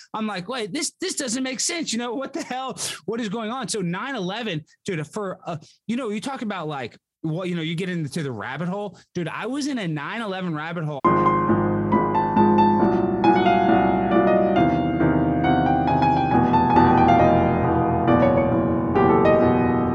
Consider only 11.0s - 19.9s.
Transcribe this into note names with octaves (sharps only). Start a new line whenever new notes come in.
G#1 G#2 F3 G#3 C6
C6
G#1 G#2 F3 G#3
G#1 G#2 F3 G#3 B5
A5
G#1 G#2 F3 G#3 A5
A5
C2 A#2 F#3
C2 A#2 F#3 G#5
F#5
F5
C2 A#2 F#3
C2 A#2 F#3 D5
D#5
E2 C3 D#3 F5
E2 C3 D#3
E2 C3 D#3 F#5
G5
E2 C3 D#3 G#5
G#5
G5
F1 E2 B2 G#5
A5
G#5
F1 E2 B2 A5
G5
G5
F5
F1 E2 B2 D#5
F1 E2 B2
F#1 E2 B2 D5
C#5
C#5
F#1 E2 B2
F#1 E2 B2 G4
A4
D#5
F#1 E2 B2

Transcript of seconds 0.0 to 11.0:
I'm like, wait, this this doesn't make sense. You know, what the hell? What is going on? So 9 11, dude, for, uh, you know, you talk about like well, you know, you get into the rabbit hole. Dude, I was in a 9 11 rabbit hole.